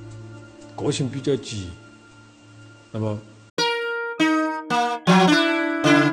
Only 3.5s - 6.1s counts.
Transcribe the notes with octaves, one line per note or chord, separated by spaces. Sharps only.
A#4
D#4
A#3
F3 F#3
D4 E4
C#3 E4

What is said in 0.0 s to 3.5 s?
个性比较急，那么